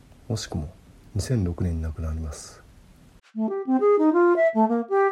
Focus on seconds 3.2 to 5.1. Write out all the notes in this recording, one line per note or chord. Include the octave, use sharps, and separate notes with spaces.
A3
G4
C4
G#4
D#4
F4
E5
A3
A#3
G4